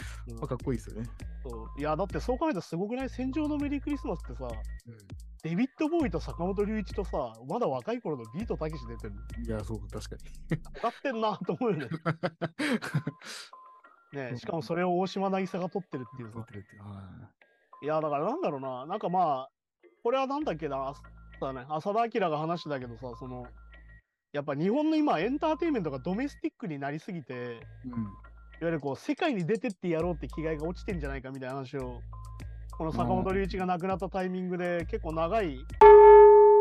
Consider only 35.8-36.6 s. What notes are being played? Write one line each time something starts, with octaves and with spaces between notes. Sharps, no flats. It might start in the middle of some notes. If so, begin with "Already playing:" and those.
G#4 A5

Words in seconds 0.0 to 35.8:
うんまあ、かっこいいですよね。そういや、だってそう考えたらすごくない？戦場のメリークリスマスってさ、うんデビッド・ボーイと坂本龍一とさ、まだ若い頃のビートたけし出てるの？いや、そう、確かに。分かってんなと思うよね。ねしかもそれを大島渚が撮ってるっていうさ撮っ。てるっていいや、だからなんだろうな、なんかまあ、これはなんだっけな、あそうだね、浅田明が話してたけどさ、その、やっぱ日本の今、エンターテインメントがドメスティックになりすぎて、い。うん。いわゆるこう、世界に出てってやろうって気概が落ちてんじゃないかみたいな話を、この坂本龍一が亡くなったタイミングで結構長い